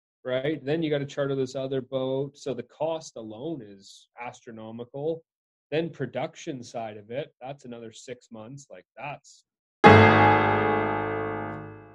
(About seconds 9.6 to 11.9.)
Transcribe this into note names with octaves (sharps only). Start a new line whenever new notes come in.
G#1 A3 G#4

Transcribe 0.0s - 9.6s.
right? Then you got to charter this other boat. So the cost alone is astronomical. Then production side of it, that's another six months. Like that's